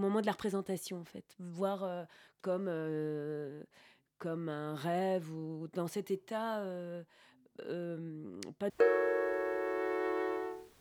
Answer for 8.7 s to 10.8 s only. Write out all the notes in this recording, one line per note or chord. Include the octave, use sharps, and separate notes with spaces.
E4 F#4 A4 A#4 C#5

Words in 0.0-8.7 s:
moment de la représentation en fait, voir comme un rêve ou dans cet état pas